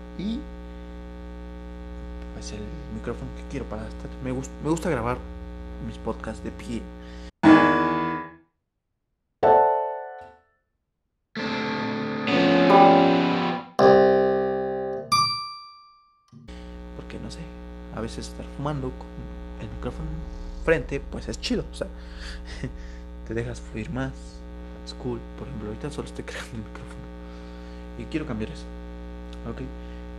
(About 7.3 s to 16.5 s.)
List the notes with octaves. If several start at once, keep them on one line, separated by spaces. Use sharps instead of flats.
E2 D#3 E3
A4 C5 D5 E5 F#5 A5
A3 C4 D4
F3 B3 C#4 B4
G3
C2
D6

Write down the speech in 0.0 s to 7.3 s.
y pues el micrófono que quiero para estar. Me, me gusta grabar mis podcasts de pie